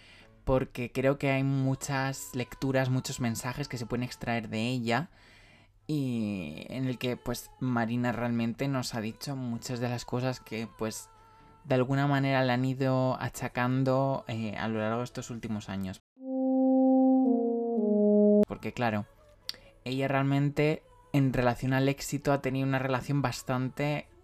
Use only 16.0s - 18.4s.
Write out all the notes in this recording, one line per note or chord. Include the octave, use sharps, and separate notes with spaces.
C4
A#3
G#3